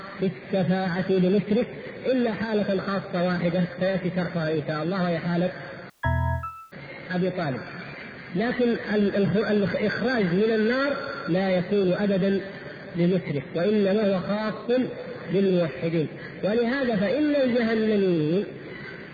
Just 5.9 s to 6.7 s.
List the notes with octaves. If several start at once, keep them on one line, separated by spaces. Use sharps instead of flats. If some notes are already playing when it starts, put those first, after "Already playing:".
E2 B2 E5 A#5 B5 G#6
E6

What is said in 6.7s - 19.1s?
أبي طالب. لكن الإخراج من النار لا يكون أبدا للمشرك وإنما هو خاص بالموحدين. ولهذا فإن الجهنميين